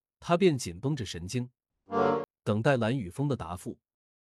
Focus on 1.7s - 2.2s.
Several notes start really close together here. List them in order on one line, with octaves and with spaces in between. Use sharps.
G2 A#3 D3 F#3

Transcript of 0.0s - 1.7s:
他便紧绷着神经，